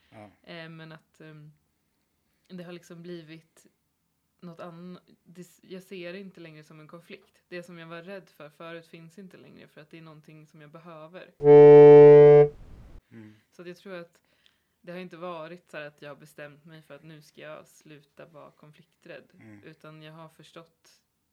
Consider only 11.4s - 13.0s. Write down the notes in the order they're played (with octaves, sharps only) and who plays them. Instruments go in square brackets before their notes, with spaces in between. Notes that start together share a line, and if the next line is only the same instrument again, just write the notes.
[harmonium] D3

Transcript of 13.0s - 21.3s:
Mm. Så jag tror att det har inte varit så här att jag har bestämt mig för att nu ska jag sluta vara konflikträdd. Mm. Utan jag har förstått